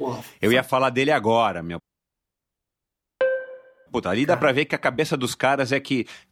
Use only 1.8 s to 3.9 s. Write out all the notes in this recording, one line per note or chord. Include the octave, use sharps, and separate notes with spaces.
C5